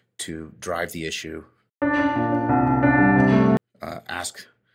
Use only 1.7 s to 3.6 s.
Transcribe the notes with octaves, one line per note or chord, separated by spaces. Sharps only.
D4
D4
A#2
D4
C2
C2
D4
G3
C3
A3